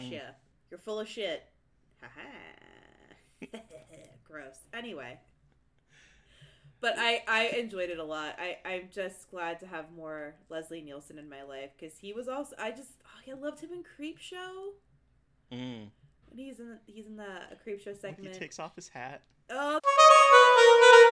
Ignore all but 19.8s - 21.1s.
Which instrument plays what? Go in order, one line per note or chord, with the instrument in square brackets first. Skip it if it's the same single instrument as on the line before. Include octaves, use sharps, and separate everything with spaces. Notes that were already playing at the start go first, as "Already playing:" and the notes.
[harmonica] C#5
D#5
C#5
B4
A#4
B4
A#4